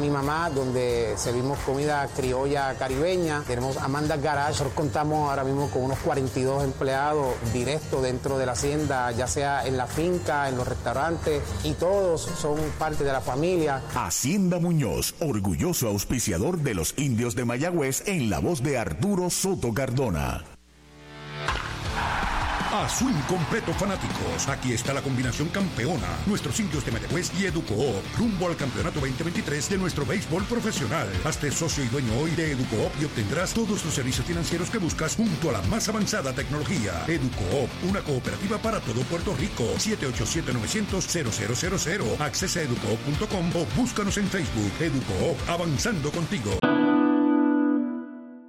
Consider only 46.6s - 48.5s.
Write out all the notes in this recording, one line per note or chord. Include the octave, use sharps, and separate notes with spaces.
B3 D4 E4